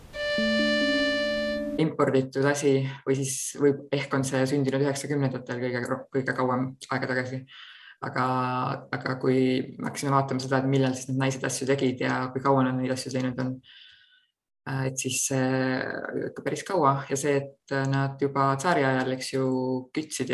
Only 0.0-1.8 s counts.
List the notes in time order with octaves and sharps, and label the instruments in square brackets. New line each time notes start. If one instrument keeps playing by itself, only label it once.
[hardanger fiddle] D5
[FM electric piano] A3
D4
C#4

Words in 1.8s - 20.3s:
imporditud asi või siis võib ehk on see sündinud üheksakümnendatel kõige, kõige kauem aega tagasi. Aga, aga kui me hakkasime vaatama seda, et millal siis need naised asju tegid ja kui kaua nad neid asju teinud on Äh, et siis ikka päris kaua ja see, et nad juba tsaari ajal, eks ju, kütsid